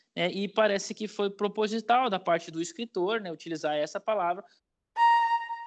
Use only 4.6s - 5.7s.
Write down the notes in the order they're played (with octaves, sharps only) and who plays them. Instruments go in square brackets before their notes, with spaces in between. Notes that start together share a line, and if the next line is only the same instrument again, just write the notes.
[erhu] A#5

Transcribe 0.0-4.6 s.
né? e parece que foi proposital da parte do escritor né, utilizar essa palavra,